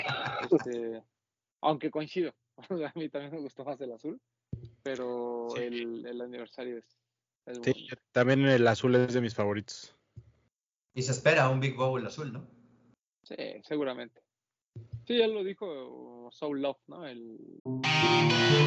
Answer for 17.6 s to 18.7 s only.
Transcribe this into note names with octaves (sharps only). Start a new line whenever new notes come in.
C3
D#3
A#2 F3
F#2 B4
D3